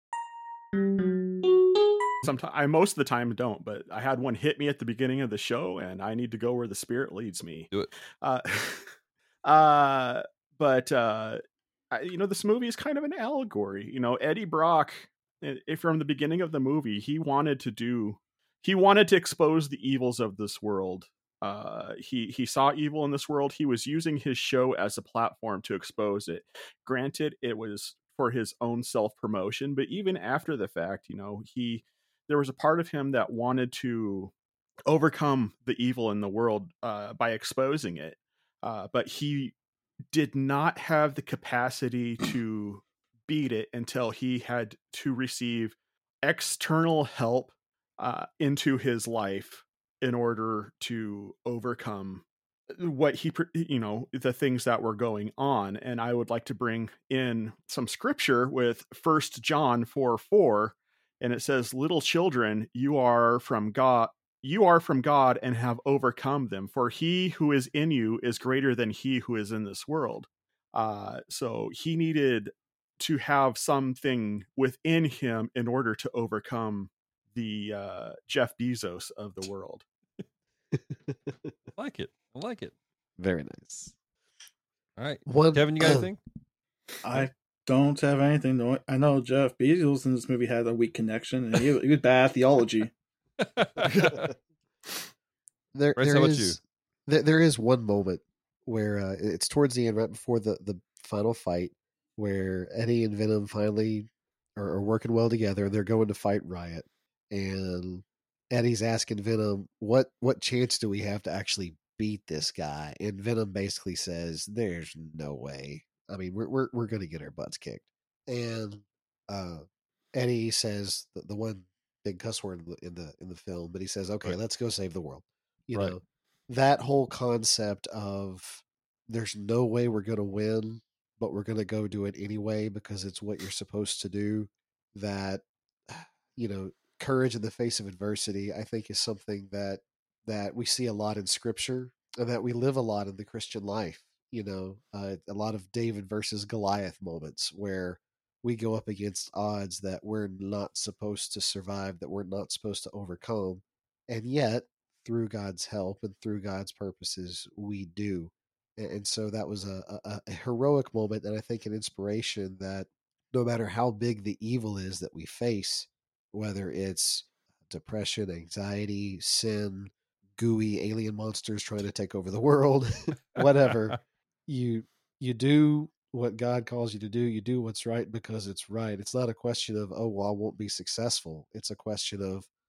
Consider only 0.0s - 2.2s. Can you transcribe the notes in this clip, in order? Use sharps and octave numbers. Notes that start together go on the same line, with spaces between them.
A#5
G3
F#3
F#4
G#4
B5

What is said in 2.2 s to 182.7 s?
sometimes, I most of the time don't, but I had one hit me at the beginning of the show, and I need to go where the spirit leads me. Do it. Uh, uh, but uh, I, you know, this movie is kind of an allegory. You know, Eddie Brock, if from the beginning of the movie, he wanted to do, he wanted to expose the evils of this world. Uh, he he saw evil in this world. He was using his show as a platform to expose it. Granted, it was for his own self promotion, but even after the fact, you know, he there was a part of him that wanted to overcome the evil in the world uh, by exposing it, uh, but he did not have the capacity to beat it until he had to receive external help uh, into his life in order to overcome what he you know the things that were going on and i would like to bring in some scripture with first john 4 4 and it says little children you are from god you are from god and have overcome them for he who is in you is greater than he who is in this world. Uh so he needed to have something within him in order to overcome the uh jeff bezos of the world like it. I like it. Very nice. All right. One, Kevin, you got anything? I don't have anything. To, I know Jeff Bezos in this movie had a weak connection, and he, he had bad theology. there, Bryce, there how about is there, there is one moment where uh, it's towards the end, right before the the final fight, where Eddie and Venom finally are, are working well together, and they're going to fight Riot, and Eddie's asking Venom, "What what chance do we have to actually beat this guy?" And Venom basically says, "There's no way. I mean, we're we're we're gonna get our butts kicked." And uh, Eddie says the, the one big cuss word in the, in the in the film, but he says, "Okay, Right. let's go save the world." You Right. know, that whole concept of there's no way we're going to win but we're going to go do it anyway because it's what you're supposed to do. That, you know, courage in the face of adversity, I think, is something that that we see a lot in Scripture and that we live a lot in the Christian life. You know, uh, a lot of David versus Goliath moments where we go up against odds that we're not supposed to survive, that we're not supposed to overcome, and yet through God's help and through God's purposes, we do. And, and so that was a, a, a heroic moment, and I think an inspiration that no matter how big the evil is that we face, whether it's depression, anxiety, sin, gooey alien monsters trying to take over the world, whatever, you you do what God calls you to do. You do what's right because it's right. It's not a question of, oh, well, I won't be successful. It's a question of